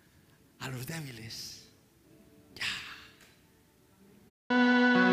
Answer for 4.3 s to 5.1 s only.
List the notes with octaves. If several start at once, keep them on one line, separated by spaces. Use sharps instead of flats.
B3
F#3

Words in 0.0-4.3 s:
a los débiles. Ya.